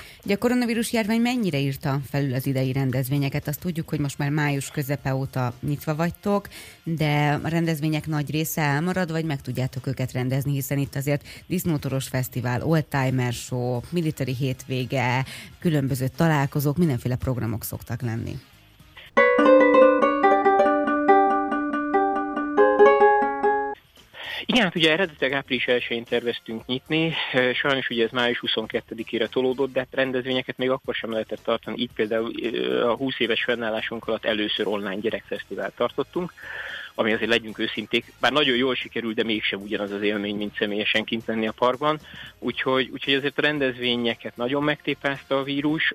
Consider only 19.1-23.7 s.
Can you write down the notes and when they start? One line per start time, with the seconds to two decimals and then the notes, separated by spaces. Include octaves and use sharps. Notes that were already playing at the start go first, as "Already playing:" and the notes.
19.17 B4 C#5
19.38 D4
19.45 C5
19.60 B4
19.74 C5
19.81 D4
20.02 D4 C#5
20.23 G4
20.31 D5
20.45 G4
20.59 D5
20.65 D4
20.87 D4
21.08 G4
21.30 D4
21.51 D4
21.73 D4
21.93 G4
22.16 D4
22.36 D4
22.57 G#4 C5
22.79 G#4
22.86 C#5
23.00 G#4
23.22 C#4
23.43 G#4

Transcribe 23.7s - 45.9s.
Igen, hát ugye eredetileg április 1-én terveztünk nyitni, sajnos ugye ez május 22-ére tolódott, de hát rendezvényeket még akkor sem lehetett tartani. Így például a 20 éves fennállásunk alatt először online gyerekfesztivált tartottunk, ami azért legyünk őszinték, bár nagyon jól sikerült, de mégsem ugyanaz az élmény, mint személyesen kint lenni a parkban. Úgyhogy, úgyhogy azért a rendezvényeket nagyon megtépázta a vírus.